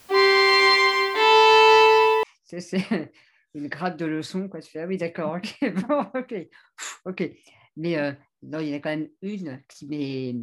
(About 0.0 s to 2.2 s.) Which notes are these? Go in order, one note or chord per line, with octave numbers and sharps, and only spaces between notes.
G4 C6
A4 B5